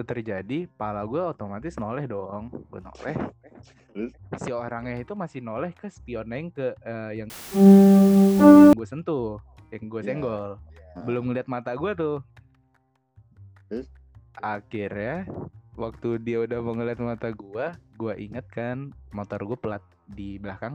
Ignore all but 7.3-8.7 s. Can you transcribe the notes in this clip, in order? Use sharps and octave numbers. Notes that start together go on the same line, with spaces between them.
G3
D4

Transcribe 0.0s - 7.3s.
terjadi pala gue otomatis noleh dong gue noleh Terus? si orangnya itu masih noleh ke spionnya yang ke eh, yang